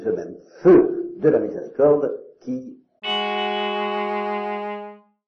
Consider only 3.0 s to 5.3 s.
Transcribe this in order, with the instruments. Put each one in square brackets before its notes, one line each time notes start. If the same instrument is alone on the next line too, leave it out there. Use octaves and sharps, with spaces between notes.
[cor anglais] G#3 [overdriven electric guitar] F#4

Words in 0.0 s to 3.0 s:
ce même feu de la miséricorde qui,